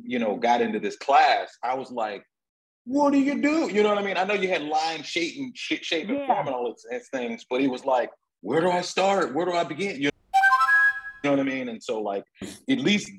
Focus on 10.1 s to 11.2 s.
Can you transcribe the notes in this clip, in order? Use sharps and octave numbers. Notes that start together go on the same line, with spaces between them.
G5
G6
C6
E6
G#6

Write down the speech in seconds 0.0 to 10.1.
you know, got into this class, I was like, what do you do? You know what I mean? I know you had line, shape, and shape and yeah. form and all those things, but it was like, where do I start? Where do I begin? You